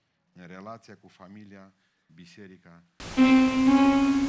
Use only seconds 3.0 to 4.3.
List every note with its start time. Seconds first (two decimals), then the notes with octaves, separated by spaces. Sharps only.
3.18 C4
3.67 C#4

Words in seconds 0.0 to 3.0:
în relația cu familia, biserica